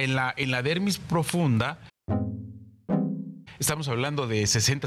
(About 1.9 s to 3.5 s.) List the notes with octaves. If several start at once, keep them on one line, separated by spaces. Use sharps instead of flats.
F#2 A2 G#3 B3 C4
D#3 E3 G3 G#3 B3 C4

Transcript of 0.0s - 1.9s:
en la, en la dermis profunda,